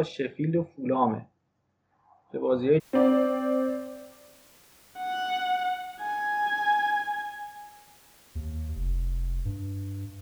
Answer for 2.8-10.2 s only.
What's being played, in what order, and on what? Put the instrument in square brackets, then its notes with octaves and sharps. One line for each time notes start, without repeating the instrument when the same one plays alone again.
[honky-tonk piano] C4 D5
[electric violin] F#5
G#5
[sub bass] D#2
F1
G2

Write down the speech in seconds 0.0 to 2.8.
شفیلد و فولامه. یه بازی